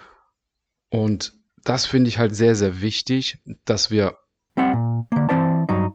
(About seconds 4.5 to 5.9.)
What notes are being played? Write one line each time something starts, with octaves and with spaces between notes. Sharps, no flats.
G3 C4 E5 F#5
A#2
D3 A#3
E3 C4 C5 D5 A5
G2 F#3 D#4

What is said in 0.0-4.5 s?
Und das finde ich halt sehr, sehr wichtig, dass wir